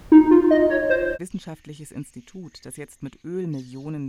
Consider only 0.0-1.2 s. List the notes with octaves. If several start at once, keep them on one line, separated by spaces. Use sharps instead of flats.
D#4
F4
D#5
C#5
C5